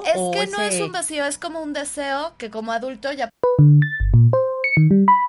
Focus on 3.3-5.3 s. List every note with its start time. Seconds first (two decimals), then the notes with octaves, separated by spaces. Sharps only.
3.44 B4
3.59 D3
3.82 A6
4.00 G1
4.14 A#2
4.33 C5
4.64 C#7
4.77 D#3
4.91 G3
5.08 B5